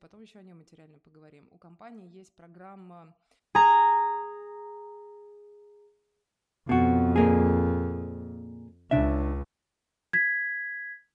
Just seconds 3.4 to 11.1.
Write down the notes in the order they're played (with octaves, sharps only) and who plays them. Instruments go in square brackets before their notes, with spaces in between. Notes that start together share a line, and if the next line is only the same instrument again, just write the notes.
[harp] G#4 A#5
[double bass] F2 [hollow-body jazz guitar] B2 F#4
[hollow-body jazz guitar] A#2 A#3 G#4
[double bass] C#2 C#3 [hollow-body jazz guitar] D4 E5
[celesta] G#6 B6